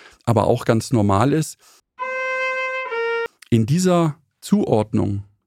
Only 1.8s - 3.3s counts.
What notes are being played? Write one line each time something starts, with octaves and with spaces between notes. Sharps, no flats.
C5
A#4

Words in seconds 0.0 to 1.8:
aber auch ganz normal ist.